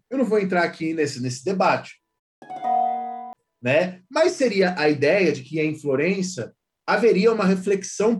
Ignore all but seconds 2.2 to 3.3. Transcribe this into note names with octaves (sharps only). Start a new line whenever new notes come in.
G#5
F#5
F5
A#3 B4 D#5